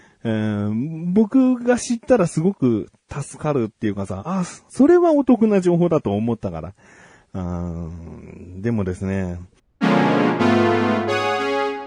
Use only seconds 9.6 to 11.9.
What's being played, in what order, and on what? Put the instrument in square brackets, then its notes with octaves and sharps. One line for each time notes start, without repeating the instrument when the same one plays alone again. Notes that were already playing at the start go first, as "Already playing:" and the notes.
[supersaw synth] B2 D3 F3 G#3 A#3 C#4
G#2 A3 B3 F4
G#4 C#5 F#5 D#6
C#4 G#4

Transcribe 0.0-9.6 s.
えー、僕が知ったらすごく助かるっていうかさ、あ、それはお得な情報だと思ったから。うんでもですね、